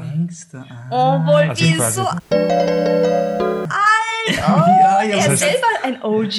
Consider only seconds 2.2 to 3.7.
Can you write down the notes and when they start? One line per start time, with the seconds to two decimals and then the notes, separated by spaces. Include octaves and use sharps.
2.31 F3 G#3 D4 B4 D5
2.50 C#5 F5
2.60 C#5
2.68 B4 D5
2.86 B4 D5
3.03 C#5 F5
3.40 F#4 A4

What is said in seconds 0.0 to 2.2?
Gangster. Ah. Oh, wohl, Also die ist so alt.